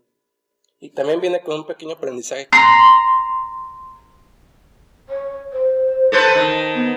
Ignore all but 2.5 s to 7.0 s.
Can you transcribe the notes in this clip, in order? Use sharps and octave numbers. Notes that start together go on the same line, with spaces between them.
A#5 C6
C#5
C5
A4 B4 C5
D#3 A5
B3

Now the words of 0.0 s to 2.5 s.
Y también viene con un pequeño aprendizaje,